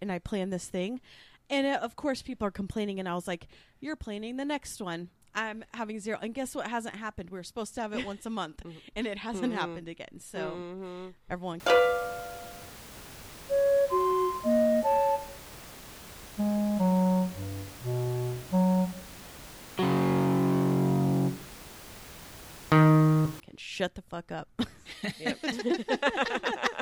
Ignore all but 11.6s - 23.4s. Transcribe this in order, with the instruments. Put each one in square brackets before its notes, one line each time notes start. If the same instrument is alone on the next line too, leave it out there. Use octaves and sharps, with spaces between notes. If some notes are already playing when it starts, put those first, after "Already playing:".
[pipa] B4 D5 F5
[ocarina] C#5
[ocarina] F#4 [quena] C6
[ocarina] A#3 [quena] D#5
[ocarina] C#5 [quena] A5
[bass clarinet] G#3
F#3
G2
B2
F#3
[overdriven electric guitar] C#3 F#3
[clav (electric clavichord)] D#3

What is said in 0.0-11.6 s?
And I planned this thing. And uh, of course, people are complaining. And I was like, You're planning the next one. I'm having zero. And guess what hasn't happened? We are supposed to have it once a month, and it hasn't happened again. So everyone